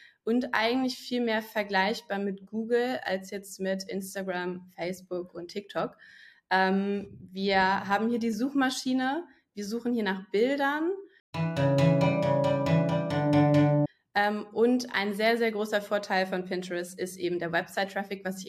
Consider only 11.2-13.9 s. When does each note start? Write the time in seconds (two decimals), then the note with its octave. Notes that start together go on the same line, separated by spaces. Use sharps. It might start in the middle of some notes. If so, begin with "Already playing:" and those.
11.34 E3
11.56 C#3
11.78 E3
12.01 G3
12.22 C#3
12.44 G3
12.66 E3
12.89 G3
13.10 D3
13.33 D3
13.54 D3